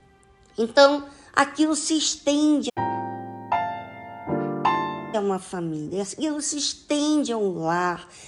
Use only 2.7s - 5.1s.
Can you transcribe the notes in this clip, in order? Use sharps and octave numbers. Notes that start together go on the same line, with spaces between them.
A2 G3 C4 F4 G5 A#5
F5 A5
D3 G3 A#3 D4 F4
A5 C6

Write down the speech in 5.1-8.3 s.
a uma família, aquilo se estende a um lar,